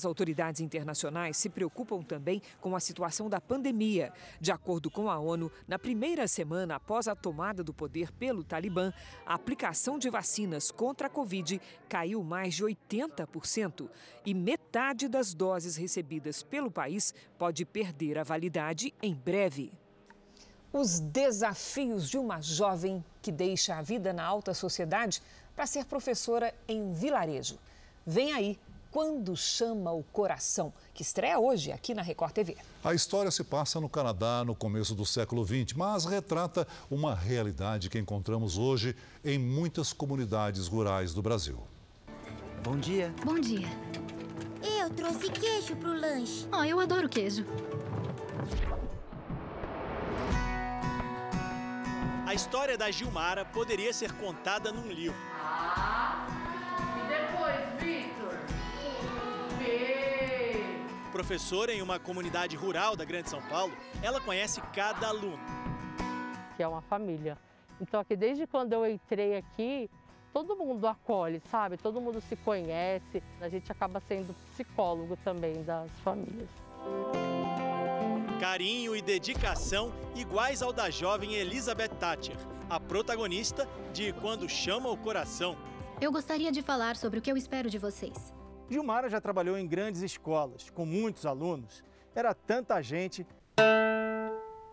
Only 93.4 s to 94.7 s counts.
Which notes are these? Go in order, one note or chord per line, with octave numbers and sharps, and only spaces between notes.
A3